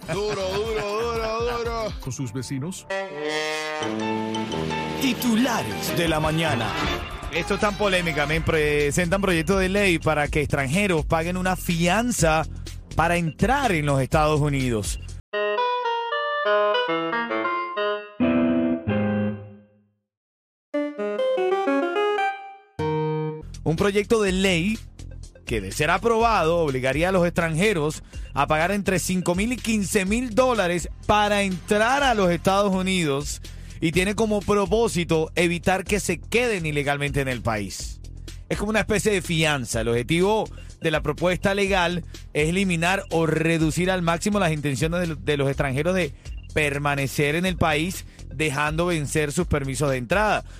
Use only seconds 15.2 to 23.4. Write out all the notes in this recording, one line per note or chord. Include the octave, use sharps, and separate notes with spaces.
G#3
B4
A#4
D5
G#3
B4
E3
A#3
A2
F4
G#3
B3 C4 E4 D5 E5
G#2 G#3 G4 C5
D4
G#3
C5
F#4
G4
C#4
F4
G#4
G5
D#3